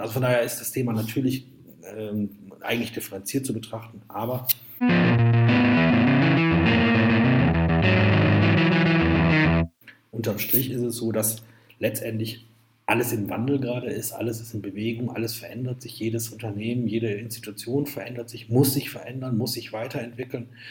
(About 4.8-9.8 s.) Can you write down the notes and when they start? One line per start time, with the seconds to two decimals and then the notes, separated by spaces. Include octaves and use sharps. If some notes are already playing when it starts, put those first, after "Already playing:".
Already playing: B3
4.89 F3
5.04 A#2
5.19 A#2
5.33 A#2
5.48 A2 B3
5.63 A2
5.77 E3
5.92 A2
6.07 C#3
6.22 E3
6.37 E3
6.51 F2
6.66 A2 A#3
6.80 A2
6.95 A2
7.10 A2
7.24 C3
7.39 E2
7.54 E2
7.69 E2
7.83 G#2 F#3
7.98 G#2
8.12 D#3
8.27 G#2
8.42 E3
8.57 E3
8.72 E3
8.86 E3
9.01 E2
9.15 E2
9.30 D#3
9.45 E2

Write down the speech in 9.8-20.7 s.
unterm Strich ist es so, dass letztendlich alles im Wandel gerade ist, alles ist in Bewegung, alles verändert sich, jedes Unternehmen, jede Institution verändert sich, muss sich verändern, muss sich weiterentwickeln,